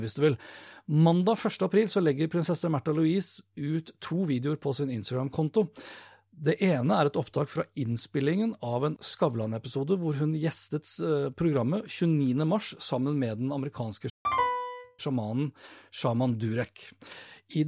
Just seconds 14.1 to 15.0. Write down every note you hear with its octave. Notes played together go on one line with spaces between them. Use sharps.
D6
C6
B4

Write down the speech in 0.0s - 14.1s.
hvis du vil. Mandag 1. april så legger prinsesse Märtha Louise ut to videoer på sin Instagram-konto. Det ene er et opptak fra innspillingen av en Skavlan-episode hvor hun gjestet eh, programmet 29.3 sammen med den amerikanske